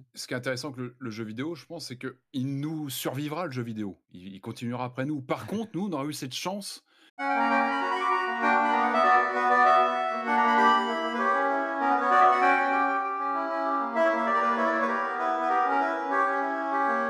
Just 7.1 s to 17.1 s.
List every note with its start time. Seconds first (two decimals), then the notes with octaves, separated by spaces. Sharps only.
7.19 C#4 F#5
7.30 G5
7.35 A#3 A#5
7.50 C#4 G5
7.60 A#5
7.65 C#4
7.71 B5
7.80 F#4 A#5
7.91 B5
7.96 F#4 C#6 D6
8.11 F#4 A#5
8.27 A#3
8.42 D4 G5
8.57 A#3
8.65 B5
8.73 B3 A#5
8.83 F#5
8.88 B3
8.94 E5
9.04 F#4 D5
9.19 F#4
9.34 B3 B4
9.50 B3 D5
9.65 F#4 E5
9.80 F#4
9.95 F#4
10.11 A#3
10.26 D4 F#5
10.37 A#5
10.42 A#3 B5
10.57 G4 B5
10.73 A#3
10.88 E4
11.03 A#3
11.14 B4
11.19 G4 C#5
11.34 C#4
11.49 E4
11.65 C#4
11.80 B3 A#4
11.90 B4
11.95 B3
12.01 C#5
12.11 F#4 D5
12.21 E5
12.26 F#4
12.32 F#5
12.41 C#4 G5
12.57 C#4
12.73 G4
12.88 G4
13.03 G4
13.19 C#4
13.34 E4
13.49 C#4
13.65 G4
13.80 A#3
13.95 E4 E5
14.05 C#5
14.11 A#3
14.16 E5
14.26 G4 D5
14.36 A#4
14.42 A#3 B4
14.57 E4 C#5
14.67 D5
14.72 A#3 C#5
14.82 B4
14.87 G4 A#4
15.03 B3
15.18 E4 B4
15.33 B3
15.41 B4
15.49 G4 A#4
15.65 C#4
15.71 A#4
15.80 E4 B4
15.95 C#4
16.10 G4 C#5
16.26 C#4
16.41 E4
16.57 C#4
16.72 G4
16.88 A#3